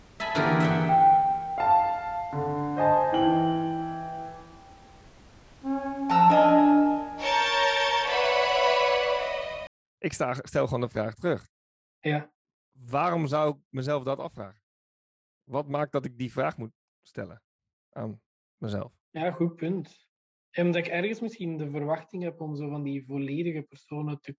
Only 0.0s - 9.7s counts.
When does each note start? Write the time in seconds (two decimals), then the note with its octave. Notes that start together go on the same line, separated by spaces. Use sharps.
0.20 E5 G#5 A5 B5
0.35 D3 E3 A#3 F4 G4 G#4
0.60 E5 F#5 G5
0.89 G5
1.58 F5 A5
2.33 D3
2.77 C5 D#5 G#5 A5
3.12 E3 G5 F#7
5.64 C#4
6.10 F3 A5 A#5 E6
6.30 D4 A#4 D#5 G#5
7.20 A#4 C#5 A5 C#6 G6 A6
8.05 B4 C#5 D5 E5 F#5 B5
9.18 D#5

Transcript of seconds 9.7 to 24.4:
Ik sta, stel gewoon de vraag terug. Ja. Waarom zou ik mezelf dat afvragen? Wat maakt dat ik die vraag moet stellen aan mezelf? Ja, goed punt. En Omdat ik ergens misschien de verwachting heb om zo van die volledige personen te